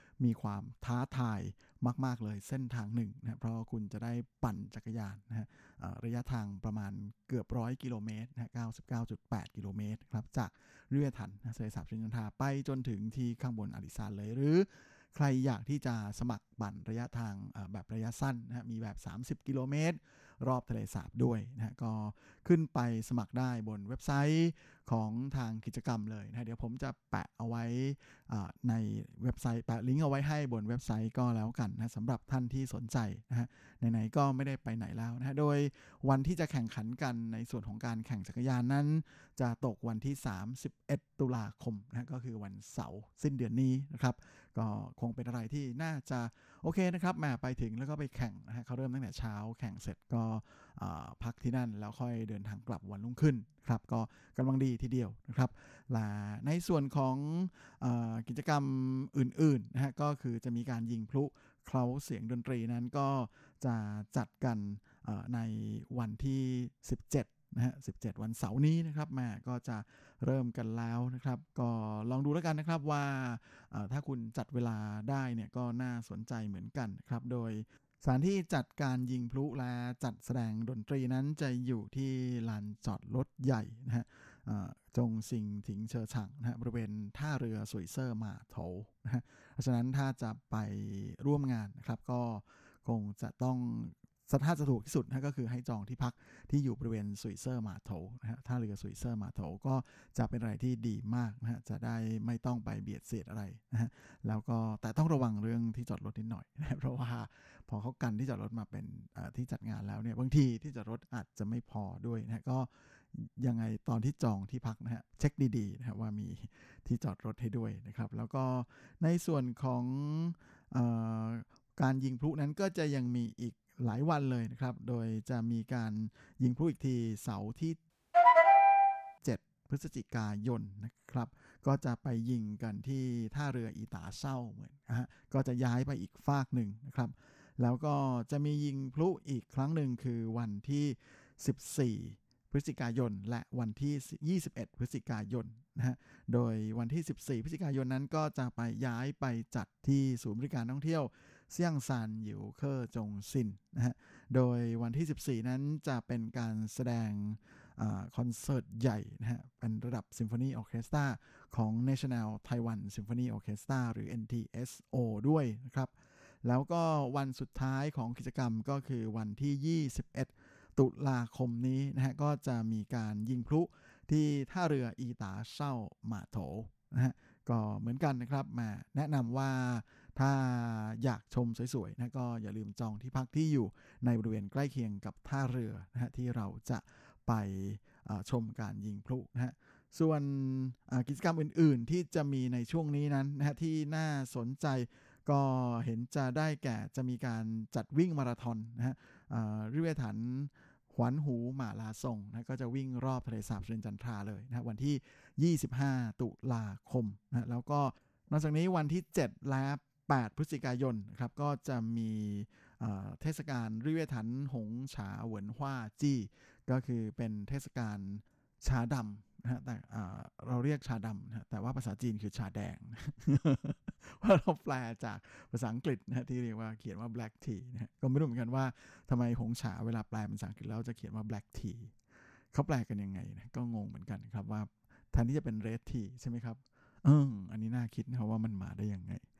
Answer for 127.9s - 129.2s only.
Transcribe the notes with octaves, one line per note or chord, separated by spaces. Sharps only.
F5
B5
E5
G5